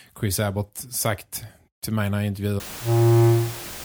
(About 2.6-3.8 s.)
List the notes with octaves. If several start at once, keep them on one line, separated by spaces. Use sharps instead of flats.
A#2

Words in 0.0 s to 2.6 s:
Chris Abbott sagt till mig när jag intervjuade